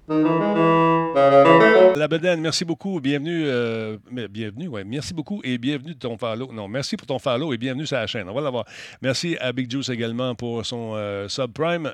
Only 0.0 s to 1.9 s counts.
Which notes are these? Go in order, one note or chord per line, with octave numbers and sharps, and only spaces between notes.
D#3
E3
G#3
E3
C#3
C#3
E3
A3
F#3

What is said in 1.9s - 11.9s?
Labeden, merci beaucoup. Bienvenue. Euh, bienvenue, ouais. Merci beaucoup et bienvenue de ton follow. Non, merci pour ton follow et bienvenue sur la chaîne. On va l'avoir. Merci à Big Juice également pour son euh, subprime.